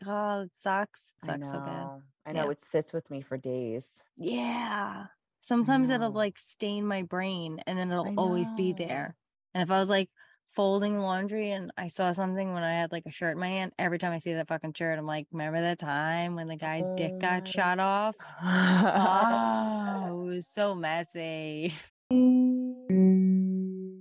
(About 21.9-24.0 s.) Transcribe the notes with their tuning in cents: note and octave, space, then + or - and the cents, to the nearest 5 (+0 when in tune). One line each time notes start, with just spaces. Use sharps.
B3 +40
F#3 +30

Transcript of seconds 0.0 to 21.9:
oh, it sucks. It sucks so bad. I know. Yeah. It sits with me for days. Yeah. Sometimes it'll like stain my brain and then it'll always be there. And if I was like, folding laundry and I saw something when I had like a shirt in my hand. Every time I see that fucking shirt, I'm like, remember that time when the guy's dick Oh got my shot off? Oh, it was so messy.